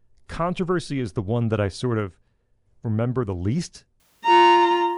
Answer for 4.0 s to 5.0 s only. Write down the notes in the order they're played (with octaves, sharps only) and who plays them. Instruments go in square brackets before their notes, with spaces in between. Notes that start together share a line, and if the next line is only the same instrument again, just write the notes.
[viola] F4 A#5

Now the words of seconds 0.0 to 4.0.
Controversy is the one that I sort of remember the least.